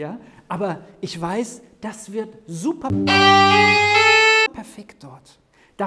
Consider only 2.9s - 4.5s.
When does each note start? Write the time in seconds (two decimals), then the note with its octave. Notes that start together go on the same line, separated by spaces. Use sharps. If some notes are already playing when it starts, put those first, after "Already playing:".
Already playing: G2 G3
3.07 G4
3.51 G#4
3.95 A4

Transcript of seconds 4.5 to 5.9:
perfekt dort. Da